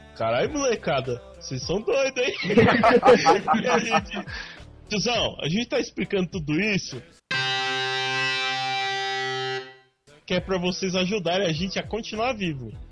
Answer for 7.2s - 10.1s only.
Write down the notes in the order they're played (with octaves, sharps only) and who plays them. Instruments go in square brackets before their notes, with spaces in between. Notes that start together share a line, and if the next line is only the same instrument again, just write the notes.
[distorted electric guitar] G4 C5